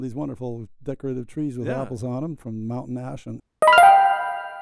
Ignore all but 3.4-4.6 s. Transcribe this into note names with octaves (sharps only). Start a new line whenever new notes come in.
D#5
B5
F6
F5
G5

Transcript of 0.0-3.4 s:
these wonderful decorative trees with Yeah. apples on them, from mountain ash and,